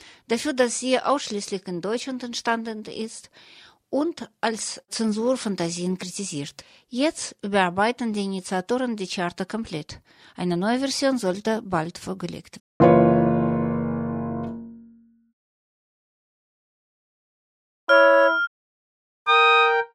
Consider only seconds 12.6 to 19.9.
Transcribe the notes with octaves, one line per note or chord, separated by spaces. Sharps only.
F#1 E3 F4 B4 C#5
E4 C#5 F6
A#4 G5 D#6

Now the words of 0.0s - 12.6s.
dafür, dass sie ausschließlich in Deutschland entstanden ist und als Zensurfantasien kritisiert. Jetzt überarbeiten die Initiatoren die Charta komplett. Eine neue Version sollte bald vorgelegt